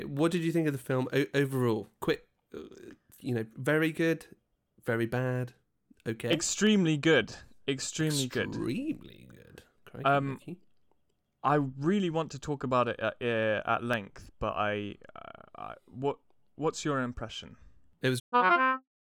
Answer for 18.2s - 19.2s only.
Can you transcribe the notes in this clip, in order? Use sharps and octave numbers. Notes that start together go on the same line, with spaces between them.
B3
F#3
F4
C4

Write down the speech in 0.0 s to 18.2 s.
what did you think of the film o- overall? Quick, uh, you know, very good, very bad, okay, extremely good, extremely good. extremely good. Crikey, Um, Mickey. I really want to talk about it at, uh, at length, but I, uh, I what what's your impression? It was